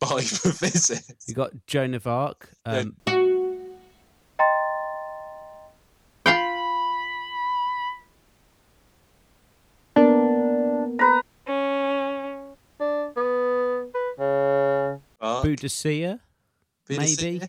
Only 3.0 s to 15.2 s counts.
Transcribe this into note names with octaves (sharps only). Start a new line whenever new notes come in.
F#4
D#5 G5 A#5 C6 A6
F4 F5 G5 B5
A#3 B3 D4 A#4
B4 A#5
C#4
D4
B3
B4
C#3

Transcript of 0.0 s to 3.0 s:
buy for visit? You got Joan of Arc, um.